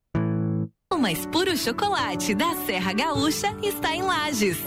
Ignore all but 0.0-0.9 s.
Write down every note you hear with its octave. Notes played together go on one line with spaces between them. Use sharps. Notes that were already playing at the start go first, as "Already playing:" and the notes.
A2 E3